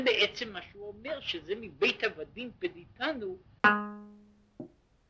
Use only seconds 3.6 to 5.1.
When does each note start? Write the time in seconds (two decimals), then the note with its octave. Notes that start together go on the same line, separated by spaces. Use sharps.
3.64 G#3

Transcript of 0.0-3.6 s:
בעצם מה שהוא אומר, שזה מבית עבדים פדיתנו,